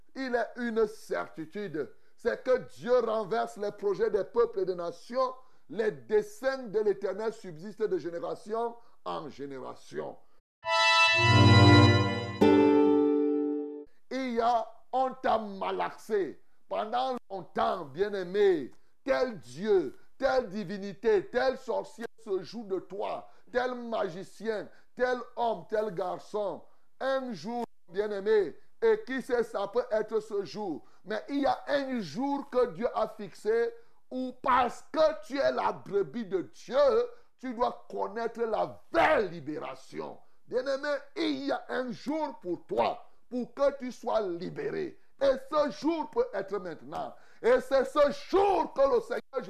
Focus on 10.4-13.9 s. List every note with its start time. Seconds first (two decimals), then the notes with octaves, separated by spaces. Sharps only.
10.65 E5 A5 B5
11.15 G2 A#2 F4 B5
12.41 D4 G4 A4